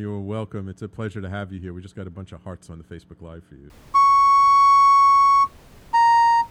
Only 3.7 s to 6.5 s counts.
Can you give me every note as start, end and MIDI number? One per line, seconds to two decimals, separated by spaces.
3.95 5.43 85
5.94 6.40 82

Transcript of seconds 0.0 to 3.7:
You are welcome. It's a pleasure to have you here. We just got a bunch of hearts on the Facebook Live for you.